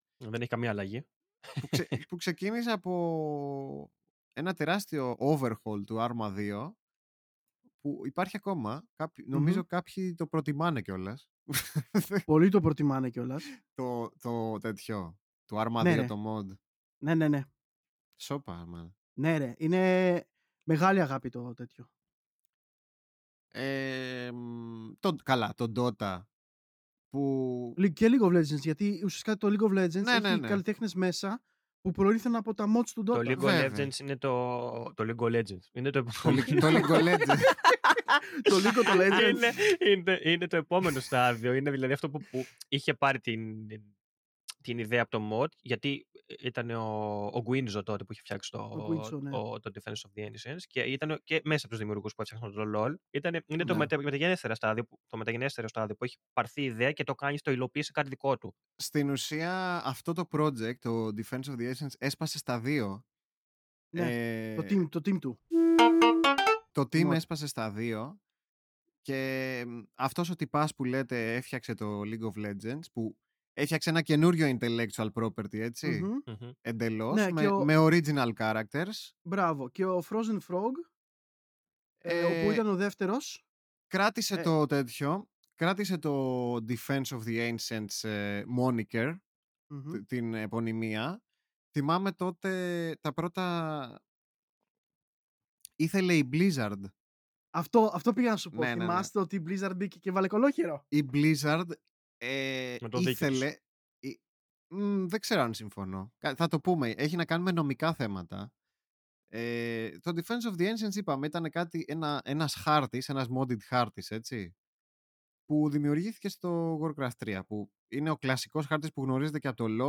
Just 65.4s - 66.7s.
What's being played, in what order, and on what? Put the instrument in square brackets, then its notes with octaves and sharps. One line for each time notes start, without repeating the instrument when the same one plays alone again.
[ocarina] E4
[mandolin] A#3
A#3
C#4
G4
A4